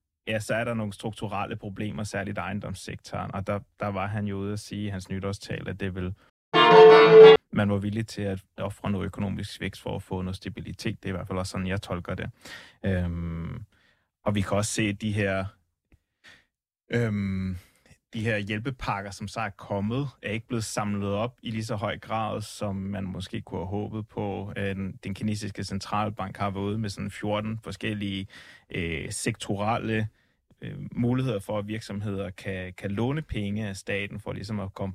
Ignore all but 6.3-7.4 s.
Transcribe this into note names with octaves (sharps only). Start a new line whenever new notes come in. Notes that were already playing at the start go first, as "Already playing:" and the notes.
A3 A#3 F4
F3
A2 A3 D4
E3
F#3 C#4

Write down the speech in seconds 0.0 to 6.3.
ja, så er der nogle strukturelle problemer, særligt ejendomssektoren, og der, der var han jo ude at sige i hans nytårstal, at det vil